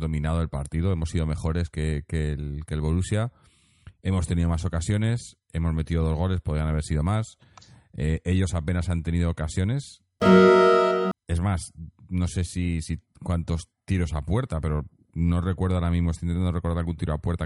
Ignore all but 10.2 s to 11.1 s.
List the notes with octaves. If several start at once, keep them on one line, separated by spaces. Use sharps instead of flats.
F#3 A#3 A#4 D#5 E5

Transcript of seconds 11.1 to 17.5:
es más, no sé si, si cuántos tiros a puerta, pero no recuerdo ahora mismo, estoy intentando recordar algún tiro a puerta